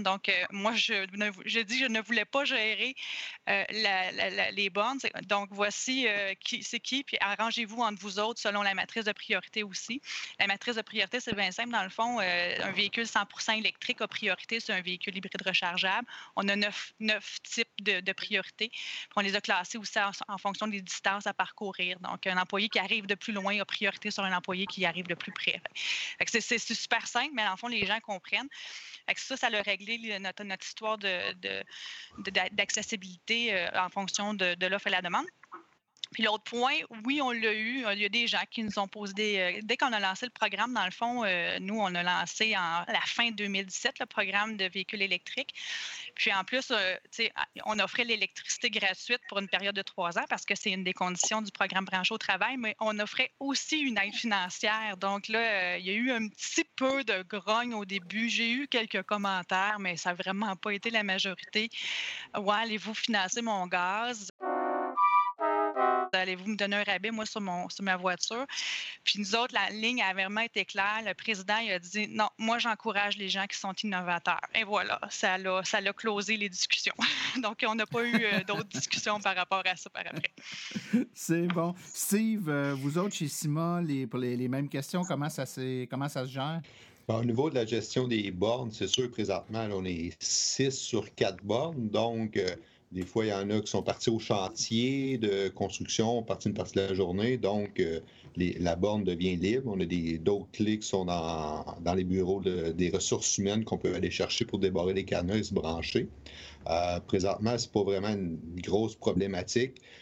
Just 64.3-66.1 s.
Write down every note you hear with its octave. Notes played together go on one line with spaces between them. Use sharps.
C4 D4 D#4 F4 F#4 D5
B5 D6
D#4 G#4 E5
C4 F#4 G4 C5 D#5 E5